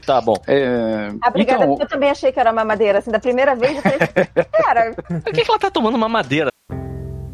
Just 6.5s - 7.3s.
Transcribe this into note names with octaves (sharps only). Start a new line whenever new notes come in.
C2 F2 C3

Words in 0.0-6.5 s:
Tá bom. É, A brigada, então, eu também achei que era mamadeira, assim, da primeira vez eu falei, cara, Por que, que ela tá tomando mamadeira?